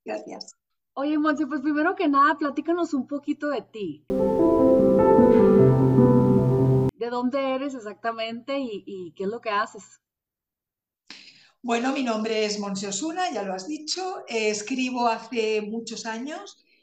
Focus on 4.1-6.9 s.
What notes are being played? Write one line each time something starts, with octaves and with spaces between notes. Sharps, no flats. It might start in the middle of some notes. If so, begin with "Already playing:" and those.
Already playing: G3 C4
A4
E4
C4
G3
A4
B3
G3
C3
C3
B3
G3
C3
C3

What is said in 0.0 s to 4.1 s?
Gracias. Oye, Monse, pues primero que nada, platícanos un poquito de ti.